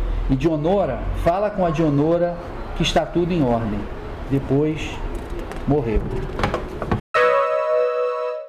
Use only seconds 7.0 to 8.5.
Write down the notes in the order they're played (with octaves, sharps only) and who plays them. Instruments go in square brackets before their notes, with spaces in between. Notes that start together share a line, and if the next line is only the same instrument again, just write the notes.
[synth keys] B4 C#5 D#5 E6